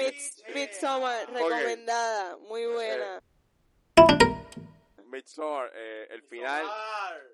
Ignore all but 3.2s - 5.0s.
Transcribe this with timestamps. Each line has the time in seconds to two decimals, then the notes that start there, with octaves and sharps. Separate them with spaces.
3.98 E4
4.09 D4
4.21 A#4